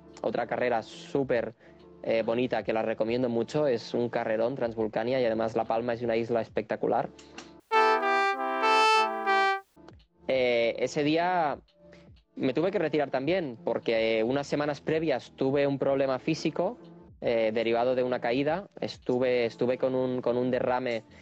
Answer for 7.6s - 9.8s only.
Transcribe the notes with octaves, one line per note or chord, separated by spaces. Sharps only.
B3 E4 G4 A4
G4
C4 E4 G4
A4
A3 E4 G4
G4